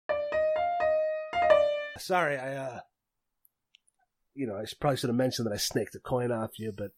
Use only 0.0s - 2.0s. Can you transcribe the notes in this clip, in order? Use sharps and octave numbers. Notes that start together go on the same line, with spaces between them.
D5
D#5
F5
D#5
F5
D#5
D5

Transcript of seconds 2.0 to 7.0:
Sorry, I, uh, you know, I probably should have mentioned that I snaked a coin off you, but